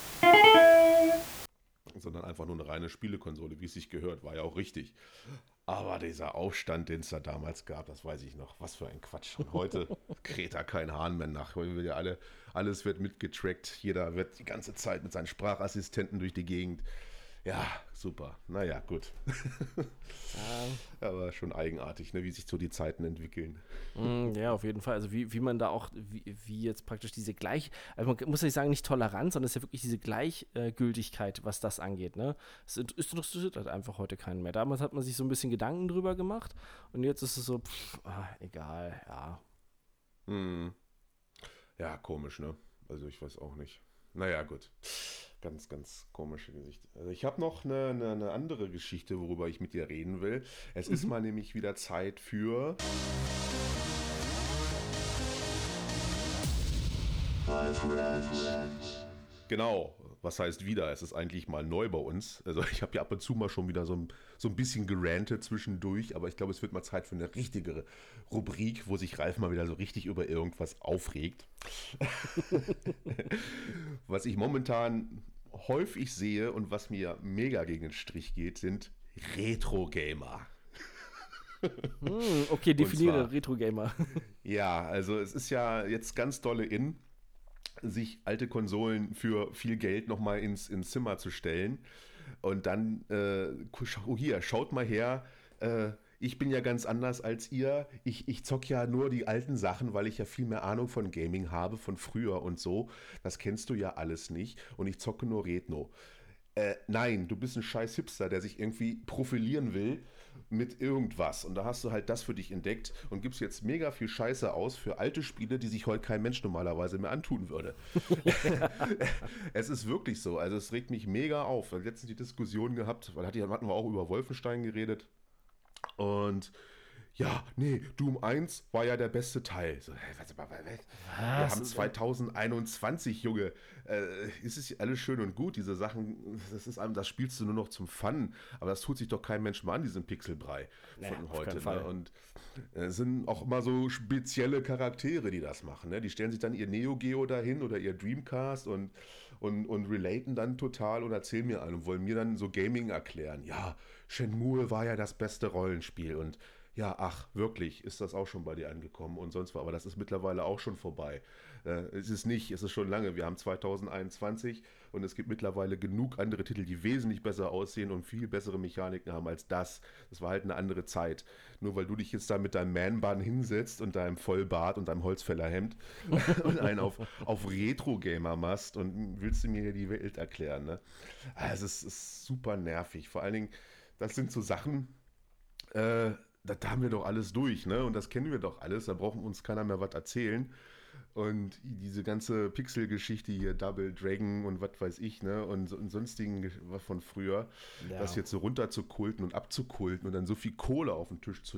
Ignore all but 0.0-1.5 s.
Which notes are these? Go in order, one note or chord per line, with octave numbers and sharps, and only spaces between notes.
F4
G#4
A4
E4